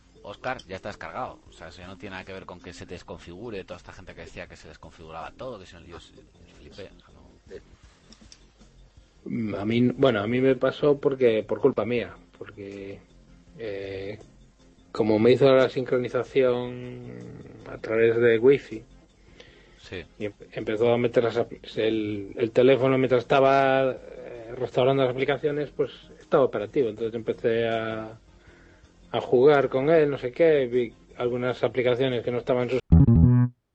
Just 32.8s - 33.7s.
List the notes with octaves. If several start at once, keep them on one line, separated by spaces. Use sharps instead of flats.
E2
C#3
A#2
E2
B2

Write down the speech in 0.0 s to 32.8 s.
Oscar, ya está descargado. O sea, eso ya no tiene nada que ver con que se desconfigure. Toda esta gente que decía que se desconfiguraba todo, que si no yo flipé. No- Mm, A mí, bueno, a mí me pasó porque por culpa mía, porque eh, como me hizo la sincronización a través de wifi Sí, y em- empezó a meter las el, el teléfono mientras estaba restaurando las aplicaciones, pues estaba operativo, entonces empecé a, a jugar con él, no sé qué, vi algunas aplicaciones que no estaban en su